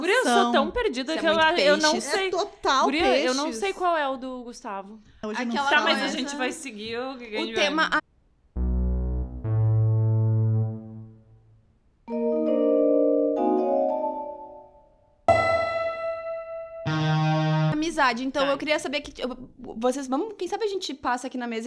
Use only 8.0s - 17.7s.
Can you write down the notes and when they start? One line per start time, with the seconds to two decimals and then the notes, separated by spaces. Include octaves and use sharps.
8.56 B1
9.44 A2
12.08 A#3 A#4 D#5
12.32 A#3 D#4
12.46 D4 A#4 C5 D5 D#5
13.36 A#3 C4 D#4 F#4 F5 G#5
13.57 C#5 D#5 F#5
13.89 D5 A5
15.28 E5
16.87 D#3